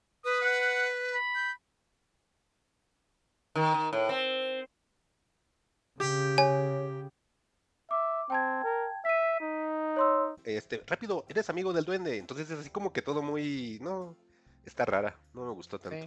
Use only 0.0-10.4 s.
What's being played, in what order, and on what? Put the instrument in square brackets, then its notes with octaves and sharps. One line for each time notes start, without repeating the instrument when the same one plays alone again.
[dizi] B4 [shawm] D#6
[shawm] F#5
B5
[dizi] G6
[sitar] D#3
D#3
A2
C4
[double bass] C#3 [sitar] G4
[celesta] C#5 [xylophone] G#5
[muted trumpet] E5 [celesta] D6
[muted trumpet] C4 [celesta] G5 A5 G#6
[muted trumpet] A#4
[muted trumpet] E5 [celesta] B6 D#7
[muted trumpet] D#4
[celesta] C#5 C6 E6